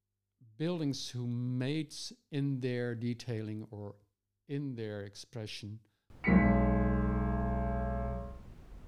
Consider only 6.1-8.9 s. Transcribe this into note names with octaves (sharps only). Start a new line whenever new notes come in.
B1 G#3 B6 C#7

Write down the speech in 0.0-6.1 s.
buildings who made in their detailing or in their expression